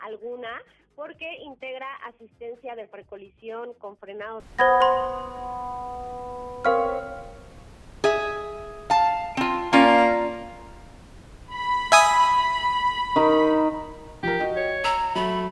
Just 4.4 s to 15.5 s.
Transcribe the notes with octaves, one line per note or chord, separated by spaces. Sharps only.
B3 C5 G#6 A#6
C5 C6
C4 A#4 C#5 F5 F6
G#4 E5
F5 A5
C4 F4
A#3 C#4 F4 D5
B5
E5 G#5 D#6
D#3 D#4 A#4
F3 G4 A#4
F#4 D#5 G5
C#5
A#5 E6
F#3 A3 B5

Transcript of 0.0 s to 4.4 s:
alguna porque integra asistencia de precolisión con frenado